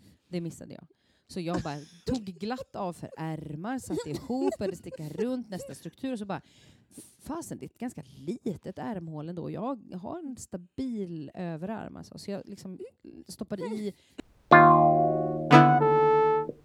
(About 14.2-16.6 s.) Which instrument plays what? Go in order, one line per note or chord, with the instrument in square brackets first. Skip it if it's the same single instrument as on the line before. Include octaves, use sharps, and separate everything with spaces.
[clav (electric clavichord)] D#2 F4
[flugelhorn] F#4
[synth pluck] D3 B3 E4 [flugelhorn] F#5
[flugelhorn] A4